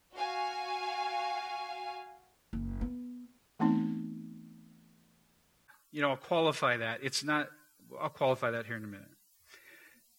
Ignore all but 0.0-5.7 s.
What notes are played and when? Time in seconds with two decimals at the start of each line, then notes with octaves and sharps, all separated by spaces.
0.14 F#4 F5 G#5
2.53 F#1
2.81 B3
3.59 E3 A3 B3 C4 D#4